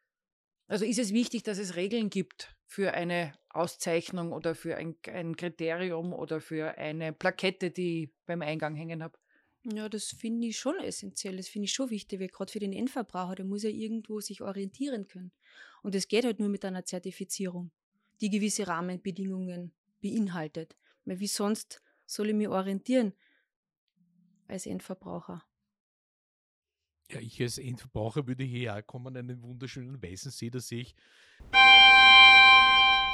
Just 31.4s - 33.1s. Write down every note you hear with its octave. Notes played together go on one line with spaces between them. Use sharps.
G5 C6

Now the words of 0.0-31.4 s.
Also ist es wichtig, dass es Regeln gibt für eine Auszeichnung oder für ein, ein Kriterium oder für eine Plakette, die ich beim Eingang hängen habe? Ja, das finde ich schon essentiell. Das finde ich schon wichtig, weil gerade für den Endverbraucher, der muss ja irgendwo sich orientieren können. Und es geht halt nur mit einer Zertifizierung, die gewisse Rahmenbedingungen beinhaltet. Weil wie sonst soll ich mich orientieren als Endverbraucher? Ja, ich als Endverbraucher würde hierher kommen, einen wunderschönen weißen See, da sehe ich